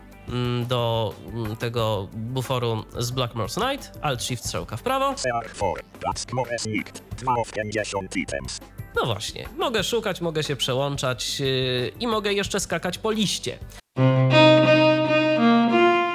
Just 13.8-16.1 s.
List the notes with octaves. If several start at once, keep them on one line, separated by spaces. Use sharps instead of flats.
C3
D#4
D#4
D#4
A#3
F4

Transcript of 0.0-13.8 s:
mm, do mm, tego buforu z Blackmore's Night, Alt Shift strzałka w prawo. CR4. Black mores nikt. 2 of 50 items. No właśnie, mogę szukać, mogę się przełączać yy, i mogę jeszcze skakać po liście.